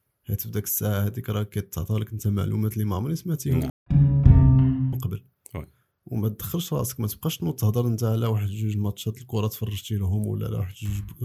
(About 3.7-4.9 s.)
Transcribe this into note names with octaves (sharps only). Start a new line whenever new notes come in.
C#3
C3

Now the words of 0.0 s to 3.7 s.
حيت في الساعة هذيك راه كتعطى لك أنت معلومات اللي ما عمرني سمعتيهم نعم.